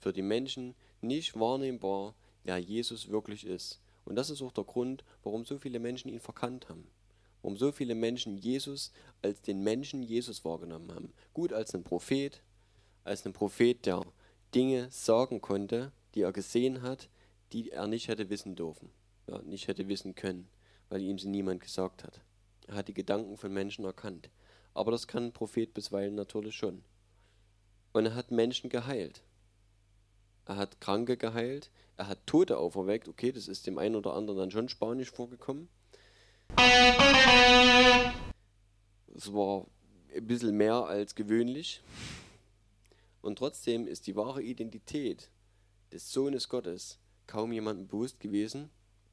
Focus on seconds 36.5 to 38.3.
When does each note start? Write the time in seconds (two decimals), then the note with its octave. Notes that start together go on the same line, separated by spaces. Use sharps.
36.59 B3
37.00 C#4
37.14 C4
37.27 B3